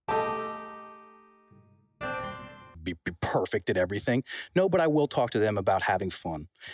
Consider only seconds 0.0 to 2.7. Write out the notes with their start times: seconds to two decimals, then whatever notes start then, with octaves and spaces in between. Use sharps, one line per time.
0.09 A3 D#4 G4 A5
2.01 C4 D4
2.24 C6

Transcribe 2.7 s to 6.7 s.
Be, be perfect at everything? No, but I will talk to them about having fun